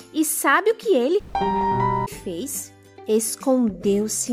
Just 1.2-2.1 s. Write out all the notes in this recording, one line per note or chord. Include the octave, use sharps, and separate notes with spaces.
G5
G3 A#5
A#5
B2
B5